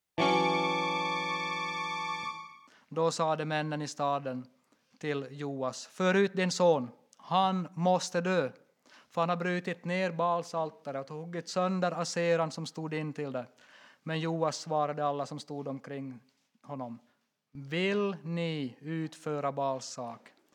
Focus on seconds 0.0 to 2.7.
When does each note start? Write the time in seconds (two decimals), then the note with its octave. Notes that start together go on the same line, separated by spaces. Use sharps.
0.18 E3 F#3 C#4 A5 C#6 D6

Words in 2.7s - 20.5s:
Då sade männen i staden till Joas, för ut din son, han måste dö, för han har brutit ner Baals altare och huggit sönder aseran som stod in till det. Men Joas svarade alla som stod omkring honom, Vill ni utföra Baals sak?